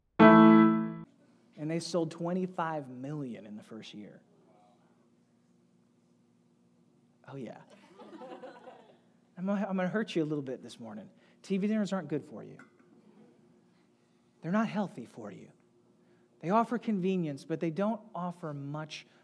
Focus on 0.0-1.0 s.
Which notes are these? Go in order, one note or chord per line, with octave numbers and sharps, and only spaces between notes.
E3 A3 E4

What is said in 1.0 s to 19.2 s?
And they sold 25 million in the first year. Oh, yeah. I'm going to hurt you a little bit this morning. TV dinners aren't good for you, they're not healthy for you. They offer convenience, but they don't offer much